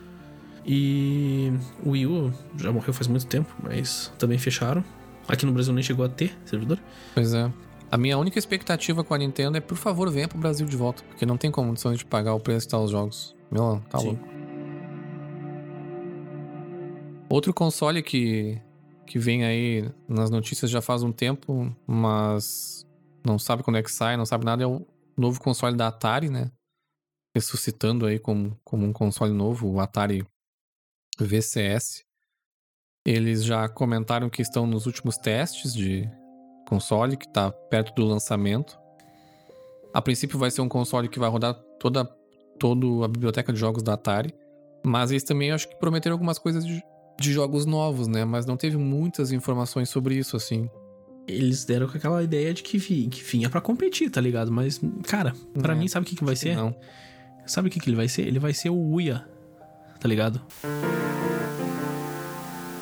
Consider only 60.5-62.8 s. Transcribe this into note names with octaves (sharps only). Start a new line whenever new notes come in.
D3
F3 A#3 E4 A#4
D3
F3 A#3 E4 A#4
D3
F3 C4
D3